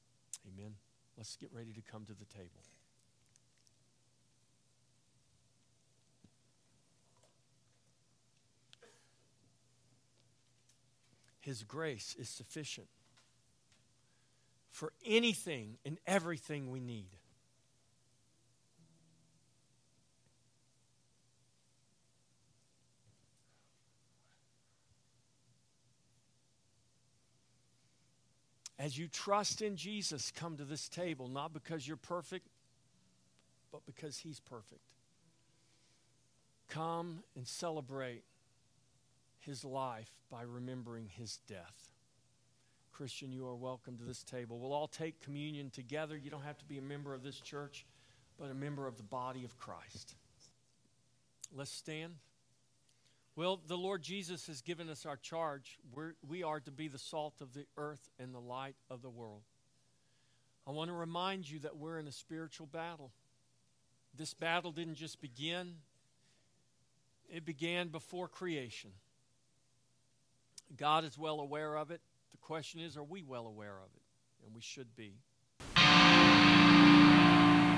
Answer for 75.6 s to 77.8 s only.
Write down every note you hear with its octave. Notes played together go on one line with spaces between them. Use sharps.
D3 F3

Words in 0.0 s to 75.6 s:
Amen. Let's get ready to come to the table. His grace is sufficient for anything and everything we need. As you trust in Jesus, come to this table, not because you're perfect, but because He's perfect. Come and celebrate His life by remembering His death. Christian, you are welcome to this table. We'll all take communion together. You don't have to be a member of this church, but a member of the body of Christ. Let's stand. Well, the Lord Jesus has given us our charge. We're, we are to be the salt of the earth and the light of the world. I want to remind you that we're in a spiritual battle. This battle didn't just begin, it began before creation. God is well aware of it. The question is, are we well aware of it? And we should be.